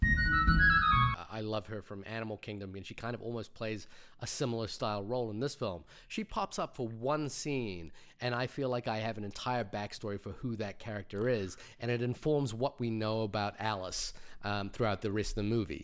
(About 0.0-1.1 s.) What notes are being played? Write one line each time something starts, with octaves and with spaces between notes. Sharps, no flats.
C#3 A#6
F#6
D#3
E6
E3 F#6
G#6
E6
D#6
B2 C#6